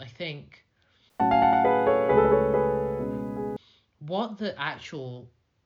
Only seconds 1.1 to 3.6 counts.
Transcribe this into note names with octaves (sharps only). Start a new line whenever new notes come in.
A2 F#3 C#4 F#5 A5
F5 G#5
F#5 A5
F#5 A5
G#4 B4
A4 C#5
C#2 C#3 F#3 A3 G#4 B4
A4
B4
A4 C#5
G#4 B4
B2 G#3 C#4
G#4